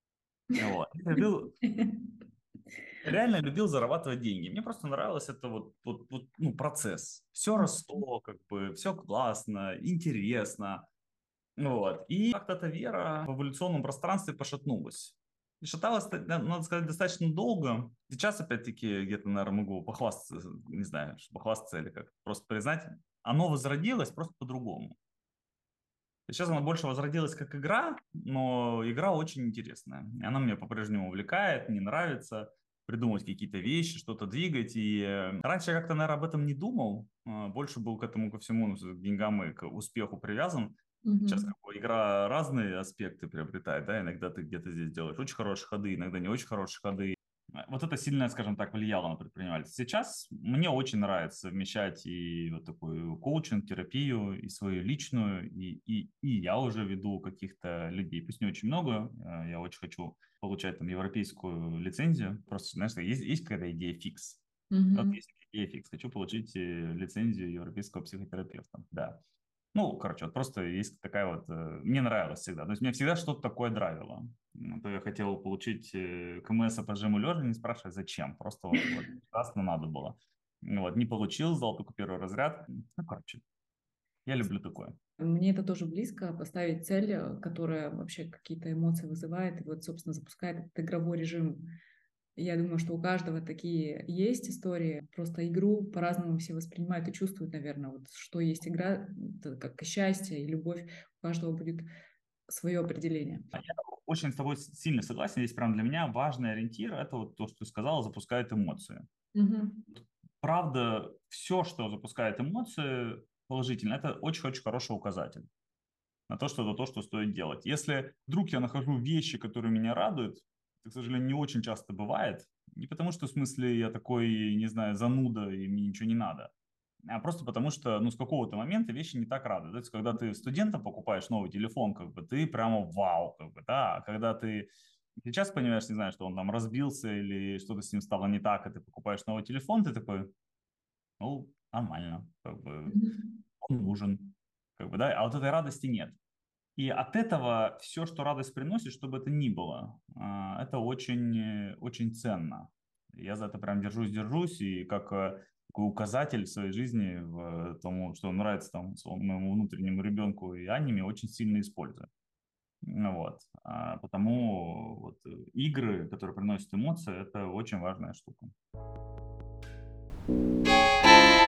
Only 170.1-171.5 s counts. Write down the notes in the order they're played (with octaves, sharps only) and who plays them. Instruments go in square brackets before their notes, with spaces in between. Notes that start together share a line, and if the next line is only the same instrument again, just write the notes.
[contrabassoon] B1
[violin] G#4 [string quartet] C#5 G5
[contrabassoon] C#2 [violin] E4 [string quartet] F4 C5 D#5 [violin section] A5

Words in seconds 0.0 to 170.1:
Вот. Я любил, реально любил зарабатывать деньги. Мне просто нравилось это вот, вот, вот ну, процесс. Все росло, как бы, все классно, интересно. Вот. И как-то эта вера в эволюционном пространстве пошатнулась. И шаталась, надо сказать, достаточно долго. Сейчас, опять-таки, где-то, наверное, могу похвастаться, не знаю, похвастаться или как, просто признать, оно возродилось просто по-другому. Сейчас она больше возродилась как игра, но игра очень интересная. И она меня по-прежнему увлекает, мне нравится придумывать какие-то вещи, что-то двигать. И э, раньше я как-то, наверное, об этом не думал. А, больше был к этому, ко всему, ну, к деньгам и к успеху привязан. Сейчас Мгм. как бы игра разные аспекты приобретает, да, иногда ты где-то здесь делаешь очень хорошие ходы, иногда не очень хорошие ходы. Вот это сильно, скажем так, влияло на предпринимательство. Сейчас мне очень нравится совмещать и вот такую коучинг, терапию, и свою личную, и, и, и я уже веду каких-то людей. Пусть не очень много, э, я очень хочу получать там европейскую лицензию. Просто, знаешь, есть, есть какая-то идея фикс. Вот Мгм. есть идея фикс. Хочу получить э, лицензию европейского психотерапевта. Да. Ну, короче, вот просто есть такая вот... э, Мне нравилось всегда. То есть мне всегда что-то такое драйвило. Ну, то я хотел получить э, КМС по жиму лежа, не спрашивай, зачем. Просто вот, вот прекрасно надо было. Вот, не получил, сдал только первый разряд. Ну, короче, я люблю такое. Мне это тоже близко, поставить цель, э, которая вообще какие-то эмоции вызывает, и вот, собственно, запускает этот игровой режим. Я думаю, что у каждого такие есть истории, просто игру по-разному все воспринимают и чувствуют, наверное, вот что есть игра, как счастье и любовь, у каждого будет свое определение. Я очень с тобой сильно согласен. Здесь прям для меня важный ориентир– это вот то, что ты сказала, запускает эмоции. Мгм. Правда, все, что запускает эмоции положительно, это очень-очень хороший указатель на то, что это то, что стоит делать. Если вдруг я нахожу вещи, которые меня радуют, это, к сожалению, не очень часто бывает, не потому что, в смысле, я такой, не знаю, зануда, и мне ничего не надо, а просто потому что, ну, с какого-то момента вещи не так радуют. То есть, когда ты студентам покупаешь новый телефон, как бы, ты прямо вау, как бы, да, а когда ты сейчас понимаешь, не знаю, что он там разбился или что-то с ним стало не так, и ты покупаешь новый телефон, ты такой, ну, нормально, как бы, он нужен, как бы, да, а вот этой радости нет. И от этого все, что радость приносит, чтобы это ни было, а, это очень, очень ценно. Я за это прям держусь-держусь, и как э, указатель в своей жизни, в тому, что нравится там моему внутреннему ребенку и аниме, очень сильно использую. Вот. А потому вот, игры, которые приносят эмоции, это очень важная штука.